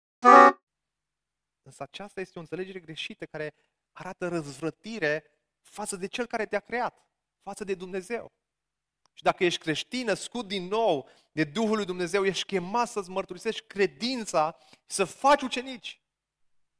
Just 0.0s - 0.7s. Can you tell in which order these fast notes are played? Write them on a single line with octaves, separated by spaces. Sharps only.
B3 G4 C#4 F#4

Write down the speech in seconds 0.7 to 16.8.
Uh, însă aceasta este o înțelegere greșită care arată răzvrătire față de cel care te-a creat, față de Dumnezeu. Și dacă ești creștin, născut din nou de Duhul lui Dumnezeu, ești chemat să-ți mărturisești credința și să faci ucenici.